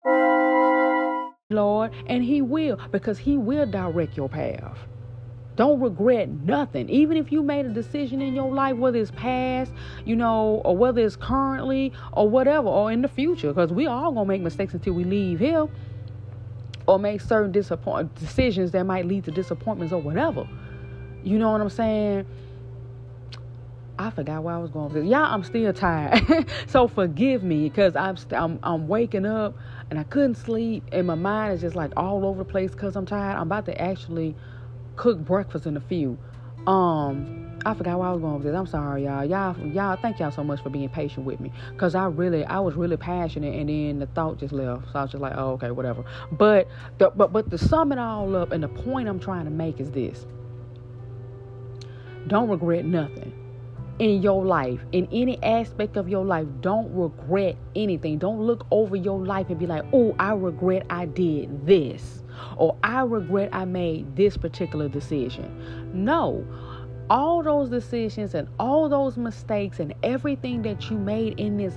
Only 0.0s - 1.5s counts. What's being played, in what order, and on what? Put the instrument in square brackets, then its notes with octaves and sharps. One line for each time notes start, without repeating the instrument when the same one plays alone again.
[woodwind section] C4 D#4 F5 B5